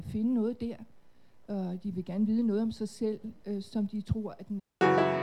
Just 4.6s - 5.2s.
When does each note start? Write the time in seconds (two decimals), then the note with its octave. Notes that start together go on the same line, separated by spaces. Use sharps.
4.81 F#2 C#3 E3 F#4
4.98 E4